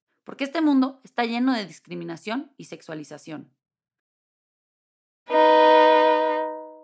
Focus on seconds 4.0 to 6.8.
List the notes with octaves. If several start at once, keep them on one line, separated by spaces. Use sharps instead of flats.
D#4 B4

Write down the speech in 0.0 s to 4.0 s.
porque este mundo está lleno de discriminación y sexualización.